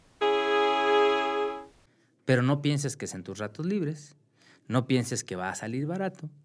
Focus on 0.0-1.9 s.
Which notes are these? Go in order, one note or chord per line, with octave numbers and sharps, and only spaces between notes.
C#4 E4 G#4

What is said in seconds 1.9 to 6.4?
Pero no pienses que es en tus ratos libres, no pienses que va a salir barato,